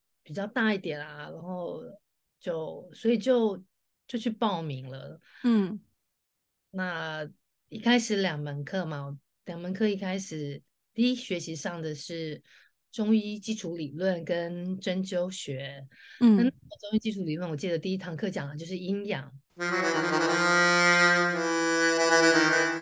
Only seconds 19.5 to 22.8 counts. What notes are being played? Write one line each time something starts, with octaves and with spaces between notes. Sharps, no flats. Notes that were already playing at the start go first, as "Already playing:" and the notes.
F3
F#3
E3
D#3
F3
D#3
E3
F3
E3
E3
E3
E3
D#3
E3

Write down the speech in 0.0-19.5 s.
比较大一点啊，然后就所以就就去报名了。嗯，那一开始两门课嘛，两门课一开始第一学期上的是中医基础理论跟针灸学。嗯，那中医基础理论，我记得第一堂课讲的就是阴阳。